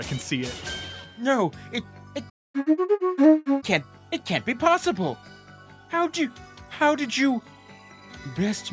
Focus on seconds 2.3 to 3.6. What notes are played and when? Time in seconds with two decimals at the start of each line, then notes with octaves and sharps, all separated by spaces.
2.55 C#4
2.66 D#4
2.78 F#4
2.89 G#4
3.00 F#4
3.18 C#4
3.24 D#4
3.46 C#4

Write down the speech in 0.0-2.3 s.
can see it. No, it it